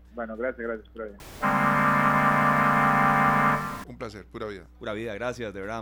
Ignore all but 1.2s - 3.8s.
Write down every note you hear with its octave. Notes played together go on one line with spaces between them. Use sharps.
D3 G3 G#3 A#3 C4